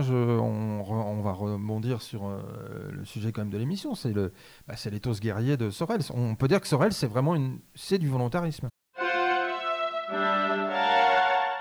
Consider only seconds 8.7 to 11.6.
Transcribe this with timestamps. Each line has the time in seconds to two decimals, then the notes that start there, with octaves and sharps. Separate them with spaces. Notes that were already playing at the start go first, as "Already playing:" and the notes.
8.98 F4 C5 F#5
9.45 E5
10.10 G3 D4 E5
10.69 A#4 C#5 F5 F#5 A5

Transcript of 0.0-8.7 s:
je, on, va rebondir sur euh, le sujet quand même de l'émission. C'est le, bah, c'est l'éthos guerrier de Sorel. On peut dire que Sorel, c'est vraiment une, c'est du volontarisme.